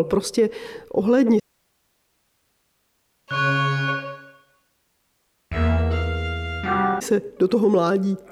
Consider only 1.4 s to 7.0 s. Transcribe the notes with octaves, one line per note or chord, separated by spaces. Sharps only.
C#3 C#5 C#6 F#6
E2 A#3 E5
F5
C2 G3 F#4 G4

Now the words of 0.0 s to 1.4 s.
prostě ohledni